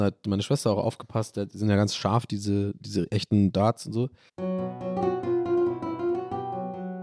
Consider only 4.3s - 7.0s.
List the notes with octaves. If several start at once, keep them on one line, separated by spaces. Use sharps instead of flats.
F#3
B2
F#3
G4
B2 F#4
B2 F4
B2 F4
F4
B2 E4
E4
B2
F4
B2
F#4
B2 G4
F#3
F#3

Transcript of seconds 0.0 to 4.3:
Da hat meine Schwester auch aufgepasst. Die sind ja ganz scharf, diese, diese echten Darts und so.